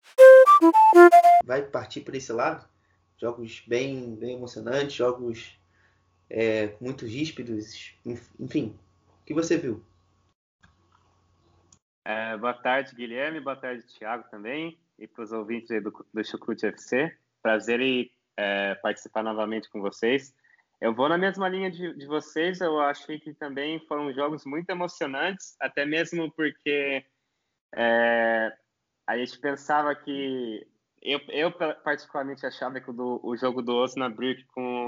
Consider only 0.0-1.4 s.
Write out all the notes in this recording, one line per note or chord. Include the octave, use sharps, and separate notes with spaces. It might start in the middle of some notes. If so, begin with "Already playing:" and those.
C5
D6
E4
A5
F4
F5
F5